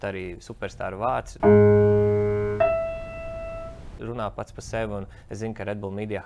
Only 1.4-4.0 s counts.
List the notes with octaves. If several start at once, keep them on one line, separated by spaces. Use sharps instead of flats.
G#2
E5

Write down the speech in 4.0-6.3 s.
runā pats par sevi. Es zinu, ka Red Bull Media